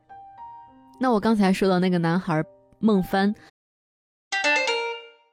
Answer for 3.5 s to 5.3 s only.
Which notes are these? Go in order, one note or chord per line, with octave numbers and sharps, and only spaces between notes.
G4
D4
C5
A#4